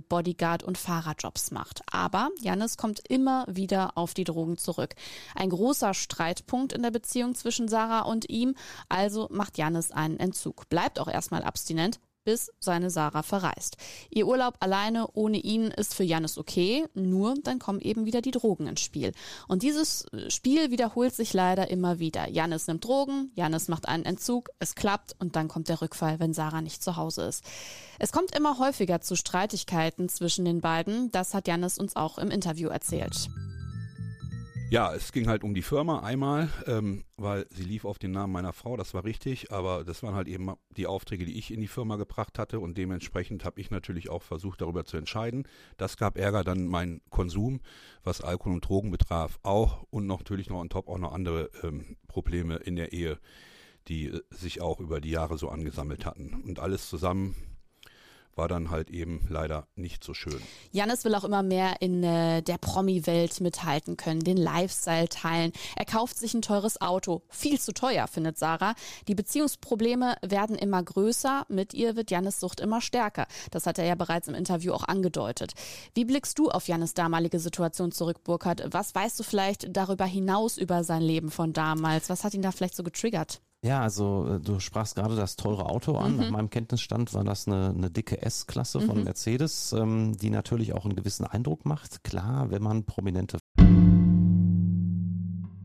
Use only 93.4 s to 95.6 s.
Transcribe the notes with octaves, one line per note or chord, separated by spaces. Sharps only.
G2 F3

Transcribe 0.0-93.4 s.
Bodyguard- und Fahrerjobs macht. Aber Janis kommt immer wieder auf die Drogen zurück. Ein großer Streitpunkt in der Beziehung zwischen Sarah und ihm, also macht Janis einen Entzug. Bleibt auch erstmal abstinent, bis seine Sarah verreist. Ihr Urlaub alleine ohne ihn ist für Jannis okay, nur dann kommen eben wieder die Drogen ins Spiel. Und dieses Spiel wiederholt sich leider immer wieder. Jannis nimmt Drogen, Jannis macht einen Entzug, es klappt und dann kommt der Rückfall, wenn Sarah nicht zu Hause ist. Es kommt immer häufiger zu Streitigkeiten zwischen den beiden, das hat Jannis uns auch im Interview erzählt. Ja, es ging halt um die Firma einmal, ähm, weil sie lief auf den Namen meiner Frau, das war richtig, aber das waren halt eben die Aufträge, die ich in die Firma gebracht hatte und dementsprechend habe ich natürlich auch versucht, darüber zu entscheiden. Das gab Ärger, dann mein Konsum, was Alkohol und Drogen betraf, auch und noch natürlich noch on top auch noch andere ähm, Probleme in der Ehe, die äh, sich auch über die Jahre so angesammelt hatten. Und alles zusammen war dann halt eben leider nicht so schön. Janis will auch immer mehr in äh, der Promi-Welt mithalten können, den Lifestyle teilen. Er kauft sich ein teures Auto. Viel zu teuer, findet Sarah. Die Beziehungsprobleme werden immer größer. Mit ihr wird Janis Sucht immer stärker. Das hat er ja bereits im Interview auch angedeutet. Wie blickst du auf Janis damalige Situation zurück, Burkhard? Was weißt du vielleicht darüber hinaus über sein Leben von damals? Was hat ihn da vielleicht so getriggert? Ja, also äh, du sprachst gerade das teure Auto an. Mhm. Nach meinem Kenntnisstand war das eine, eine dicke S-Klasse von mhm. Mercedes, ähm, die natürlich auch einen gewissen Eindruck macht. Klar, wenn man Prominente